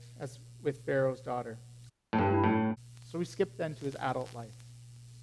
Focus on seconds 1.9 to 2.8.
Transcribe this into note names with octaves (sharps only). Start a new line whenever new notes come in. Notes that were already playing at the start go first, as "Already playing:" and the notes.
A2
G2 D4
E4
A2 D4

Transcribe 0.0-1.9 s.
as with Pharaoh's daughter.